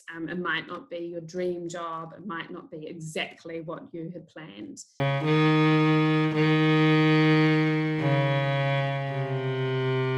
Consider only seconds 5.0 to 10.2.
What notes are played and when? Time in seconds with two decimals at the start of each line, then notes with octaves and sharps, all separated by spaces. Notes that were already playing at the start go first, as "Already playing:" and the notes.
Already playing: C#3
5.25 D#3
6.35 D#3
8.01 C#3
9.11 C3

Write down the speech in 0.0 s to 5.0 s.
Um, it might not be your dream job, it might not be exactly what you had planned,